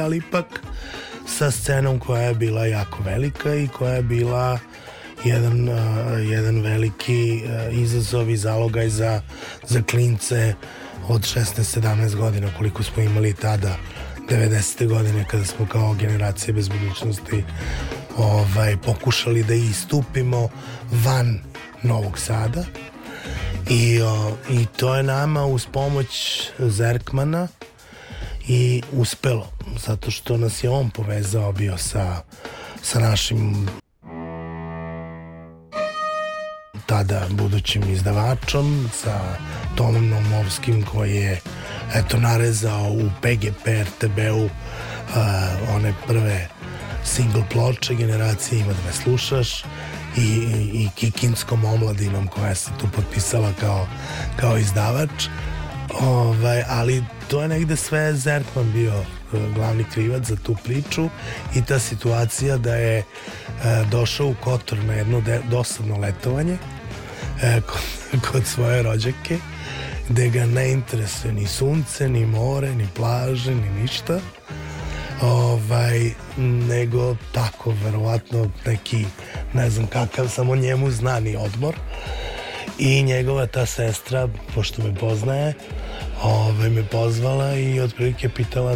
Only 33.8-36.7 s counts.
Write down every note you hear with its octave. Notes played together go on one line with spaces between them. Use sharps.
E2
D#5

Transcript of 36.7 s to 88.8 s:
tada budućim izdavačom sa Tomom Nomovskim koji je eto narezao u PGP RTB-u uh, one prve single ploče generacije ima da me slušaš i, i, i Kikinskom omladinom koja se tu potpisala kao, kao izdavač ovaj, ali to je negde sve Zerkman bio eh, glavni krivac za tu priču i ta situacija da je eh, došao u Kotor na jedno de, dosadno letovanje eh, kod, kod svoje rođake gde ga ne interesuje ni sunce, ni more, ni plaže, ni ništa. Ovaj, nego tako verovatno neki ne znam kakav samo njemu znani odmor i njegova ta sestra pošto me poznaje ove, me pozvala i otprilike pitala